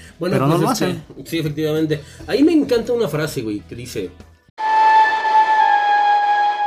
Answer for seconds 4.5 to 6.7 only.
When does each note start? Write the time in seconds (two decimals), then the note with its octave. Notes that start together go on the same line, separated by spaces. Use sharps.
4.62 A5
5.27 A5
5.59 G#5
6.24 G#5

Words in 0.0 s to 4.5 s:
Bueno, Pero no pues lo hacen. que- sí, efectivamente. Ahí me encanta una frase, güey, que dice,